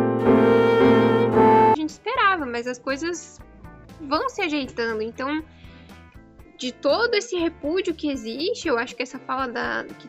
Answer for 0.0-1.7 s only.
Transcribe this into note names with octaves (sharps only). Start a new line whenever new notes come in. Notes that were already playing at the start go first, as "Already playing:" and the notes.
Already playing: A#2 A3 C4 G4
A#2 A3 C4 G4 A#4
A#2 A3 C4 G4
A#2 A3 C4 G4 A4